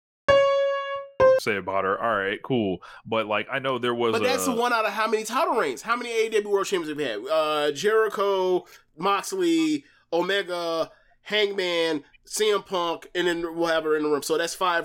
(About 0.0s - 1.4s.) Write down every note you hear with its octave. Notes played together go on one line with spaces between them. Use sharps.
C#5
C5